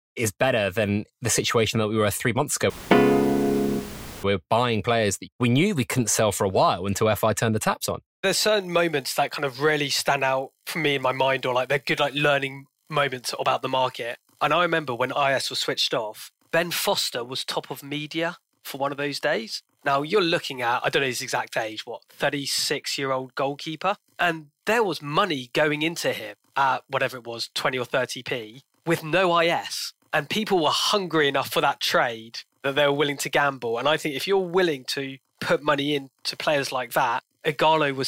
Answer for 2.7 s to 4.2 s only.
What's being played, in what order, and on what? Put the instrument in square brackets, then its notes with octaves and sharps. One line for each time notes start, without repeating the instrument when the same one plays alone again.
[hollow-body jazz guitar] C#3 G#3 B3 F4 A4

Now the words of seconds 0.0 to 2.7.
is better than the situation that we were three months ago.